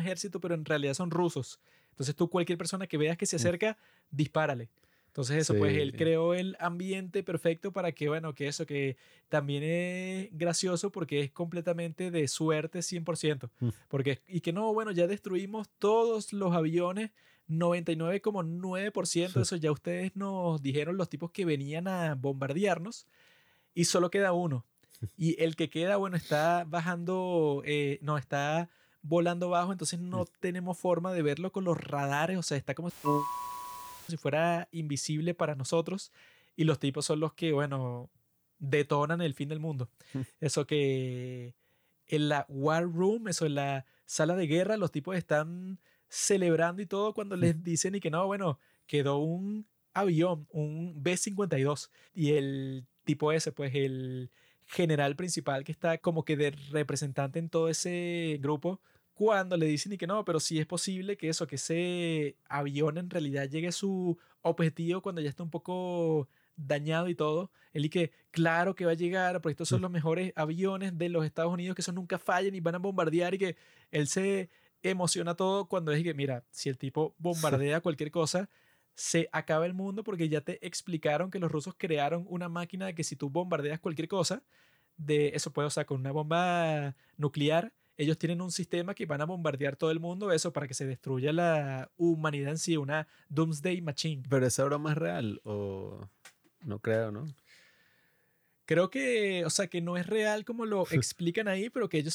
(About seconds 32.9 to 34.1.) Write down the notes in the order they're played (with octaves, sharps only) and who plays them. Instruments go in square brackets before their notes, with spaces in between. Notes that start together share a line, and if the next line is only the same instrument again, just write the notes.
[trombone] D3 [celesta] B5 C#6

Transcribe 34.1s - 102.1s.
si fuera invisible para nosotros, y los tipos son los que, bueno, detonan el fin del mundo. Eso que en la War Room, eso en la sala de guerra, los tipos están celebrando y todo cuando les dicen y que no, bueno, quedó un avión, un B-52, y el tipo ese, pues el general principal que está como que de representante en todo ese grupo, cuando le dicen y que no, pero sí es posible que eso, que ese avión en realidad llegue a su objetivo cuando ya está un poco dañado y todo. Él y que, claro que va a llegar, porque estos son los mejores aviones de los Estados Unidos que eso nunca fallan y van a bombardear y que él se emociona todo cuando es que, mira, si el tipo bombardea cualquier cosa, se acaba el mundo porque ya te explicaron que los rusos crearon una máquina de que si tú bombardeas cualquier cosa, de eso puede, o sea, con una bomba nuclear, ellos tienen un sistema que van a bombardear todo el mundo, eso para que se destruya la humanidad en sí, una Doomsday Machine. Pero esa broma es real o no creo, ¿no? Creo que, o sea, que no es real como lo explican ahí, pero que ellos